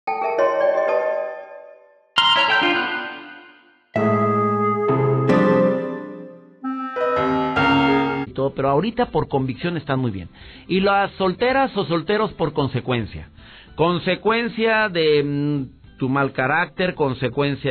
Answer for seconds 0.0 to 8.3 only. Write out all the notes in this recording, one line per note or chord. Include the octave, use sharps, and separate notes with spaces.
A4 G5 A5
G#4 A#4 E5 A5
E4 F#4 G#4 C#5 D#5 C6
G#4 D5 G5
G4 G#4 D5 D#5
G4 B4 D5 D#5 A5 D#6
A#5 C6 F6
E4 C#5 A#5 F6
A4 G5 G6
D4 F4
B3 F#6
A2 G#3 A3 G#4 E5
C3 E4 A4
F3 G3 C4 D4 A6
C4
B4 D#5
D#2
C#2 A#3 F6
G#4
C#4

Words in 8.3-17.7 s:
y todo, pero ahorita por convicción están muy bien. Y las solteras o solteros por consecuencia. Consecuencia de mm, tu mal carácter, consecuencia